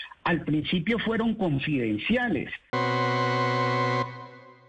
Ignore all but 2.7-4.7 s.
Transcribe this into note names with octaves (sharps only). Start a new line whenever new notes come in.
B2 C4 F#4 B4 C#5 C6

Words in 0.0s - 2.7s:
al principio fueron confidenciales